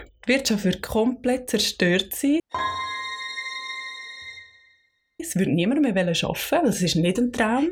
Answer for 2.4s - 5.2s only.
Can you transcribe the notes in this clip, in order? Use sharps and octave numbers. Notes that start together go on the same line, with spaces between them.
C6 G#6 A#6 C7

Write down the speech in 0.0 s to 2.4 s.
die Wirtschaft würde komplett zerstört sein.